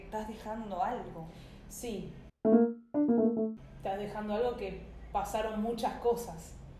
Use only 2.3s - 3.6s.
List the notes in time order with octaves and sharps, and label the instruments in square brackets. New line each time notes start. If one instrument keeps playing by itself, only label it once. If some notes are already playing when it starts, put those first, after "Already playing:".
[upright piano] A3
A#3
D4
A#3
A3
A#3
A3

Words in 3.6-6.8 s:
estás dejando algo que pasaron muchas cosas.